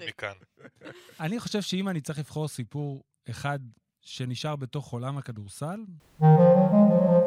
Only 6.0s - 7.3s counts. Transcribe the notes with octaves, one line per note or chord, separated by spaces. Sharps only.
D#3
F3
F#3
G#3
F3
F#3
F3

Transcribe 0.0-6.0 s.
מכאן. אני חושב שאם אני צריך לבחור סיפור אחד שנשאר בתוך עולם הכדורסל,